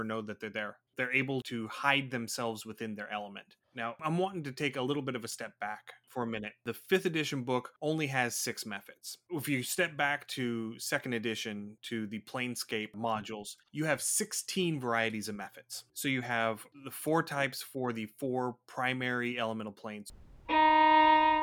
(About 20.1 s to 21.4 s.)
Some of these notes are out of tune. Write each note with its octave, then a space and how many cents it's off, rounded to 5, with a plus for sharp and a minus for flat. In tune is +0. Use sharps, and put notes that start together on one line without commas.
D#4 -5 B5 -30